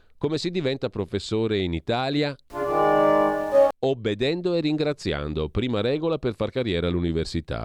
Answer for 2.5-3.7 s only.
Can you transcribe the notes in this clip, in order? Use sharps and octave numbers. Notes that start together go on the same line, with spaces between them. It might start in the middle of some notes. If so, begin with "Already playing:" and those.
C#3 D4 F4
D#3 G#3 D5
C#4 C#5 D#5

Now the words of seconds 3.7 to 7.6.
obbedendo e ringraziando, prima regola per far carriera all'università.